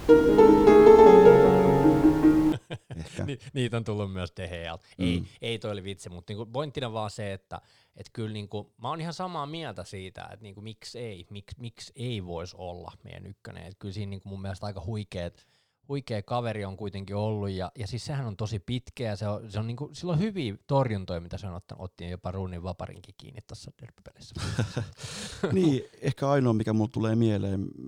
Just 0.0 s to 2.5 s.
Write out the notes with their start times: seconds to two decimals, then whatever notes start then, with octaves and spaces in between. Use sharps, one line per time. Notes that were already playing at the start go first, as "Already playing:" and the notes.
0.08 D#3 A#4
0.29 G#3
0.38 A4
0.47 D#3
0.67 A3 G#4
0.86 A3 A4
0.99 A4
1.06 F#3 G#4
1.25 C#3 A#4
1.44 F#3
1.64 C#3
1.84 D#3
2.03 D#3
2.23 D#3